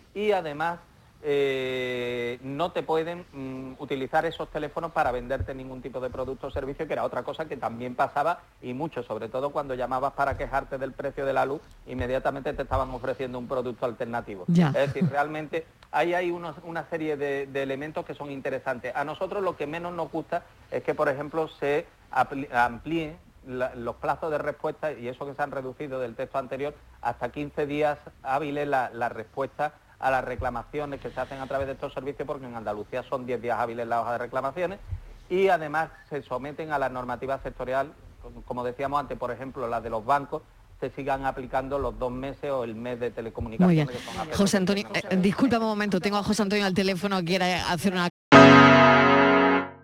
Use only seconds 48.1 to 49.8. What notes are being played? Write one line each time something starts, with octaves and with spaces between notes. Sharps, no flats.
F#2 C#3 B3 E5 D#6 G6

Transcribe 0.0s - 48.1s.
Y además eh, no te pueden mm, utilizar esos teléfonos para venderte ningún tipo de producto o servicio, que era otra cosa que también pasaba y mucho, sobre todo cuando llamabas para quejarte del precio de la luz, inmediatamente te estaban ofreciendo un producto alternativo. Es decir, realmente ahí hay una serie de, elementos que son interesantes. A nosotros lo que menos nos gusta es que, por ejemplo, se amplíen los plazos de respuesta y eso que se han reducido del texto anterior hasta 15 días hábiles la, la respuesta a las reclamaciones que se hacen a través de estos servicios, porque en Andalucía son 10 días hábiles la hoja de reclamaciones, y además se someten a la normativa sectorial, como decíamos antes, por ejemplo, la de los bancos, se sigan aplicando los dos meses o el mes de telecomunicaciones. José Antonio, eh, disculpa un momento, tengo a José Antonio al teléfono, quiere hacer una